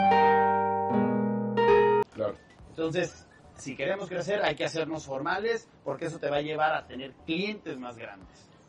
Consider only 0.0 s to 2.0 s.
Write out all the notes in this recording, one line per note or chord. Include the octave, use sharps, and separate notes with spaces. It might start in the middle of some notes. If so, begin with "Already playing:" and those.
Already playing: G2 G3 G5
A#4
B2 G#3
A#4
G#4